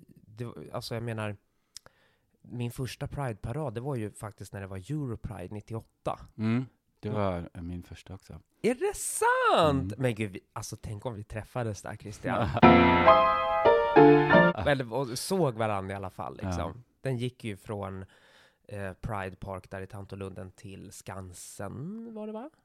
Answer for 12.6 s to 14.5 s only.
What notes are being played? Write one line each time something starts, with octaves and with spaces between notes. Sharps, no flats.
A#1 F2 B3 F4 E6 D7
C5 E5 G#5 C6 D#6
A#4 D5
D3 F4 A4 G#5
F3 D5 A#5 F6 A6